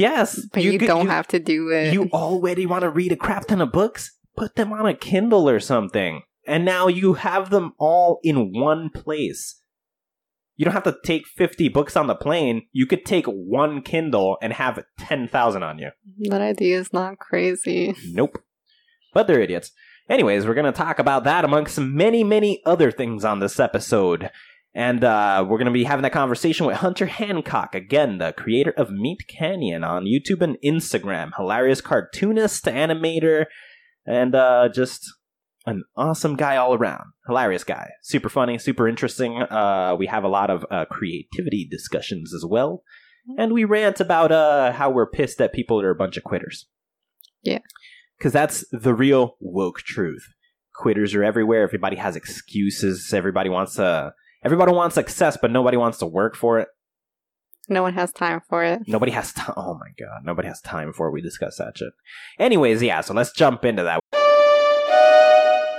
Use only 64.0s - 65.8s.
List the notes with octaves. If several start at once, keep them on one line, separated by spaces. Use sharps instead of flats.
D5
D#5 F#5